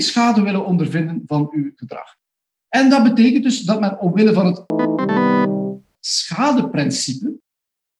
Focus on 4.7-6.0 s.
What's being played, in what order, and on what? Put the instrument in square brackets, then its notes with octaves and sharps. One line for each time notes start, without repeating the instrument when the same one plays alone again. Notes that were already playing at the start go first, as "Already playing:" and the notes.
Already playing: [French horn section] E3 A3 D#4
[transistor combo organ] B3
[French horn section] C3 D#3 G3 [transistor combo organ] C4
[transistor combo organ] A3
B3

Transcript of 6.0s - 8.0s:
schadeprincipe